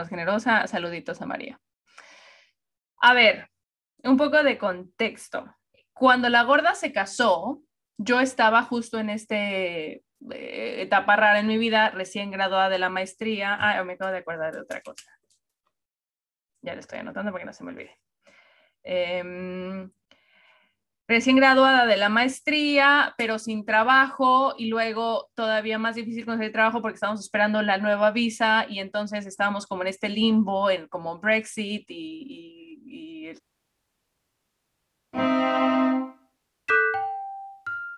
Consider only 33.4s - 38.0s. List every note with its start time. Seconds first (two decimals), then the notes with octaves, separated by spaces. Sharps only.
35.16 C4 D#4 E5
36.68 A4 D6 F#6 G6 B6 E7
36.94 G5
37.67 F6